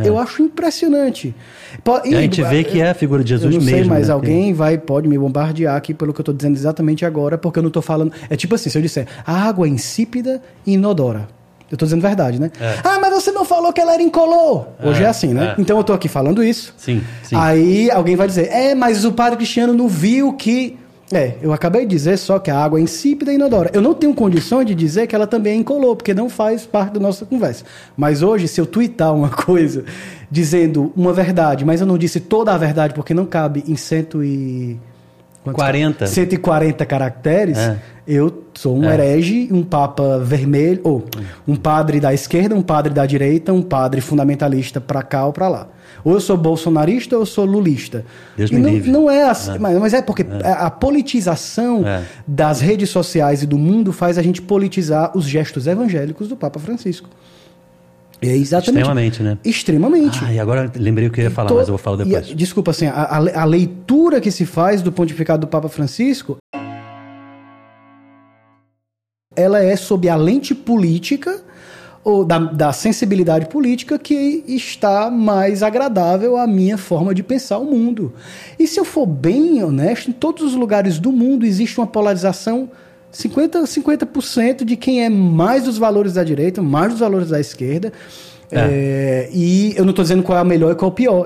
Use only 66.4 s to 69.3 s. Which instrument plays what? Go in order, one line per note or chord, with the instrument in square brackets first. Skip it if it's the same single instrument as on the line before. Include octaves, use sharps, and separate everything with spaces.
[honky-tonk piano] A2 C#4 F5 E7